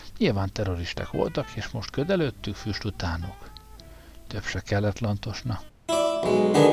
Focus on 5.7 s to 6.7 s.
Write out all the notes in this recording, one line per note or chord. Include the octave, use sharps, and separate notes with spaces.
E4 D5
B1 G#3
D3 D#3 B3 D4 G#4